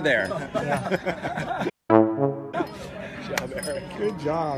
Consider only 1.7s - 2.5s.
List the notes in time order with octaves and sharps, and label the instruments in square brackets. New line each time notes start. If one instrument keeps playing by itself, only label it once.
[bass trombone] A2 [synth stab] E4
[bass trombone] C#3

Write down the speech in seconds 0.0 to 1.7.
there.